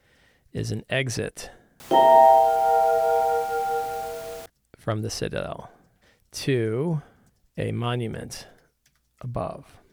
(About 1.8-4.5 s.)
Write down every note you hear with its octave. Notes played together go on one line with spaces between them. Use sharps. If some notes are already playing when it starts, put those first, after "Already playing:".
A#4 E5 G5 A#5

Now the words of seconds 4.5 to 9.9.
from the citadel to a monument above.